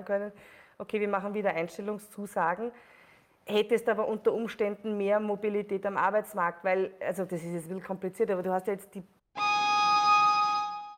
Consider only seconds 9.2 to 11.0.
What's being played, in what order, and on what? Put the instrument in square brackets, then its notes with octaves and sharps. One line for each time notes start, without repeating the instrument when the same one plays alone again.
[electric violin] G#5 D#6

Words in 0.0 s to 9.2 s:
können, okay, wir machen wieder Einstellungszusagen. Hättest aber unter Umständen mehr Mobilität am Arbeitsmarkt, weil, also das ist jetzt ein bisschen kompliziert, aber du hast ja jetzt die